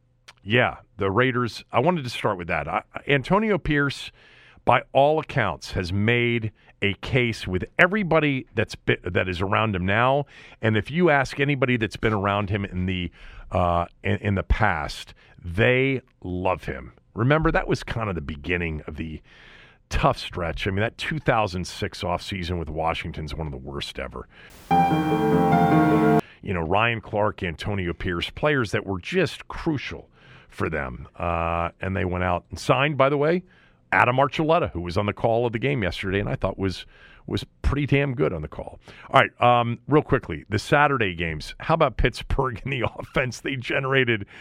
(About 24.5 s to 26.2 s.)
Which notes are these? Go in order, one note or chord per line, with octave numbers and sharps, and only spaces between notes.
F2 G5
D#3
A3
F2
F2 F5
D#3
A3